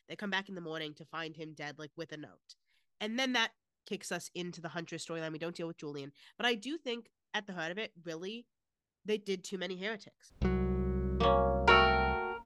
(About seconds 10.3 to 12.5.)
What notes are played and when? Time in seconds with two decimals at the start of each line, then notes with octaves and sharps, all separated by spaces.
10.42 C2 F#3
11.20 A#3 C#4
11.68 A3 F#4 A#4 G5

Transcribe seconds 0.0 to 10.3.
They come back in the morning to find him dead, like with a note. And then that kicks us into the Huntress storyline. We don't deal with Julian. But I do think at the heart of it, really, they did too many heretics.